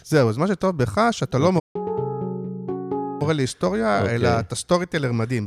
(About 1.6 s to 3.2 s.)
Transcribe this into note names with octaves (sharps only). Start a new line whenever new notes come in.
F#3 G#4
A4
C3 G#4
F#3
F#3
C#4 F#4
C#4 G#4